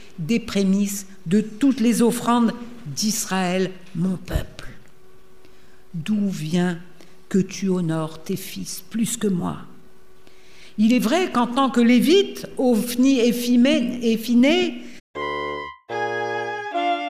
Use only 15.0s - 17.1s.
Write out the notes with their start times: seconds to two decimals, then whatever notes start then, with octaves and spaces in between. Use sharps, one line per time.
15.15 D2 B5 C6
15.90 A#2 G#4 G#5
16.74 D4 F4 F5